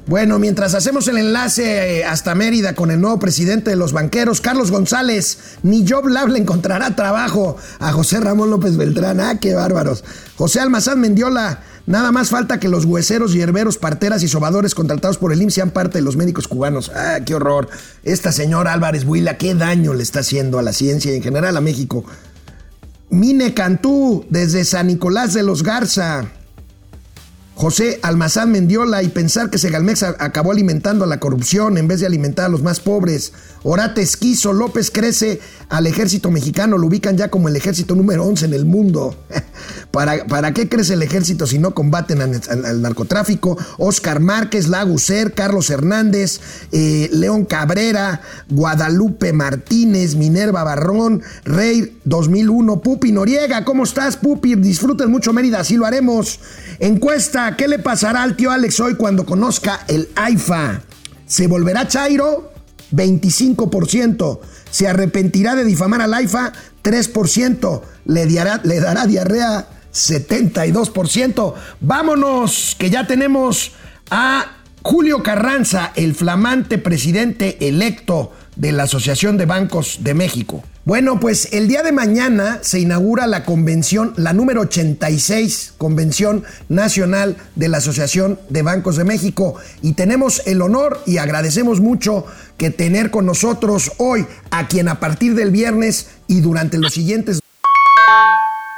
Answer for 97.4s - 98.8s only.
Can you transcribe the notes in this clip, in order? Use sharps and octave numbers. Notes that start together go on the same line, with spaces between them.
C#6
C#7
C#6
G6
A5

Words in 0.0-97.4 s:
Bueno, mientras hacemos el enlace eh, hasta Mérida con el nuevo presidente de los banqueros, Carlos González, ni Job Lab le encontrará trabajo a José Ramón López Beltrán. Ah, qué bárbaros. José Almazán Mendiola Nada más falta que los hueseros, hierberos, parteras y sobadores contratados por el IMSS sean parte de los médicos cubanos. ¡Ah, qué horror! Esta señora Álvarez Buila, qué daño le está haciendo a la ciencia y en general a México. Mine Cantú, desde San Nicolás de los Garza. José Almazán Mendiola y pensar que Segalmex acabó alimentando a la corrupción en vez de alimentar a los más pobres. Orate Esquizo López crece al ejército mexicano, lo ubican ya como el ejército número 11 en el mundo. ¿Para, ¿Para qué crece el ejército si no combaten al, narcotráfico? Oscar Márquez, Laguser, Carlos Hernández, eh, León Cabrera, Guadalupe Martínez, Minerva Barrón, Rey 2001, Pupi Noriega. ¿Cómo estás, Pupi? Disfruten mucho Mérida, así lo haremos. Encuesta ¿qué le pasará al tío Alex hoy cuando conozca el AIFA? ¿Se volverá Chairo? 25%. ¿Se arrepentirá de difamar al AIFA? 3%. ¿Le, le dará diarrea? 72%. Vámonos, que ya tenemos a Julio Carranza, el flamante presidente electo de la Asociación de Bancos de México. Bueno, pues el día de mañana se inaugura la convención, la número 86, Convención Nacional de la Asociación de Bancos de México. Y tenemos el honor y agradecemos mucho que tener con nosotros hoy a quien a partir del viernes y durante los siguientes